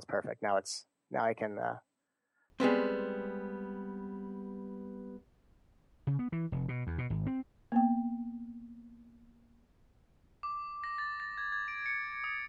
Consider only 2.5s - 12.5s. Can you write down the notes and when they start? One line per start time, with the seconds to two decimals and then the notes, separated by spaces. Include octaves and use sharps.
2.60 G3 G#3 B3 C4
6.07 C#3
6.19 B3
6.32 E3
6.52 F1
6.69 B2
6.87 E2
6.98 B2
7.10 G#1
7.27 C4
7.72 A#3 B3 G5
10.43 D6
10.84 A#6
10.98 A6
11.20 A6
11.38 G#6
11.52 G#6
11.68 D7
11.86 C#7
12.24 D#6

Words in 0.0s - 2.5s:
it's perfect. Now it's now I can. Uh,